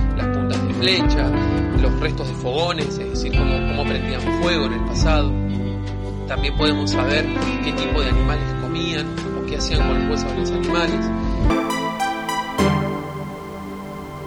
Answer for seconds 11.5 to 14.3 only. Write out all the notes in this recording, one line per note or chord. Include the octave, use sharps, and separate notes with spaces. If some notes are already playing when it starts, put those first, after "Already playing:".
Already playing: E3 A3 C4 E4 D6
B5
G5
B5
E2 D3 G3 C6